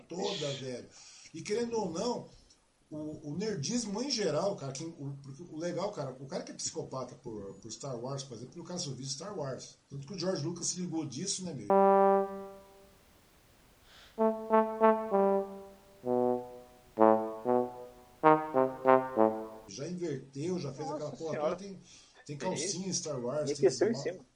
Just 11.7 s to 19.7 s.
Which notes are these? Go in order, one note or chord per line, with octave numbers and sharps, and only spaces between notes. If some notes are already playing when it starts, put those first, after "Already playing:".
Already playing: G3
A3
A3
A3
G3
B2
A2
B2
D#3
C3
C3
A2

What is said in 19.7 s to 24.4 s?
Já inverteu, já fez Nossa aquela porra toda, tem, tem calcinha Star Wars. tem Enriqueceu em mal- cima.